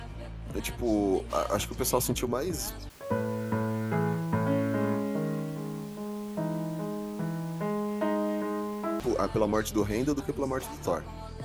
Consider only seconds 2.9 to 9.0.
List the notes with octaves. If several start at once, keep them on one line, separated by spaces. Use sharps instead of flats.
C#5
A2 B4
A2
E3 G#4
A2
C#4
G#3
D#3
G#3
G#3
E3 D#4
G#3
E3
G#3
G#3 D#4
G#3
G#3 E4